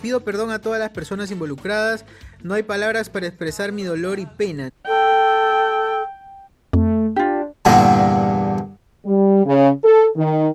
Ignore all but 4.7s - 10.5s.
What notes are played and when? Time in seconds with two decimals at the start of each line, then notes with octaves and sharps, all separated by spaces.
4.87 A4 G5
6.73 F2 A3
7.16 D4 F4 G4
7.65 E2 G2 A#2 D3 G3
9.05 G3
9.46 C#3
9.84 A4
10.16 D#3